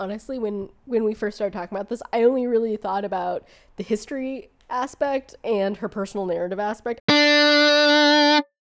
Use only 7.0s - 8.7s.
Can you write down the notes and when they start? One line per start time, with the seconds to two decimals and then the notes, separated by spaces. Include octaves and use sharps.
7.10 D4